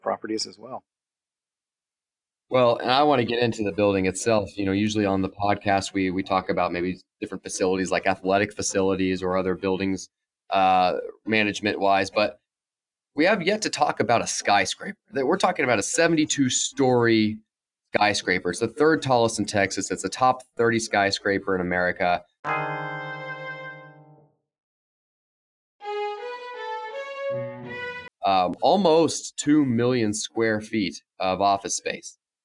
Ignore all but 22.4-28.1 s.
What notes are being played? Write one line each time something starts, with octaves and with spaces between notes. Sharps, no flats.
D3 D#3 G#4 C5
G#4
B4
A4
C#5
B2
B4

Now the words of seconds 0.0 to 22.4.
properties as well. Well, and I want to get into the building itself. You know, usually on the podcast we we talk about maybe different facilities like athletic facilities or other buildings uh, management wise, but we have yet to talk about a skyscraper. That we're talking about a 72 story skyscraper. It's the third tallest in Texas. It's a top 30 skyscraper in America.